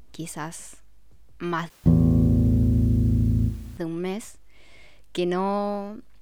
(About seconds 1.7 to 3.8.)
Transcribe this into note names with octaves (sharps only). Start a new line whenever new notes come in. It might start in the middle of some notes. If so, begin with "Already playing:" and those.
A1 E2 B2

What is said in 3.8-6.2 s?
de un mes, que no